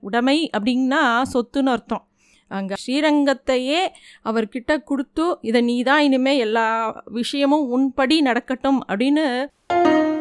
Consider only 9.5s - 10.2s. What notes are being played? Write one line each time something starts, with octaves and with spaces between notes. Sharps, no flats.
F4
D#4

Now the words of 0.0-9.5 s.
உடைமை அப்படின்னா சொத்துன்னு அர்த்தம். அங்கே ஸ்ரீரங்கத்தையே அவர்கிட்ட கொடுத்து இதை நீ தான் இனிமேல் எல்லா விஷயமும் உன்படி நடக்கட்டும் அப்படின்னு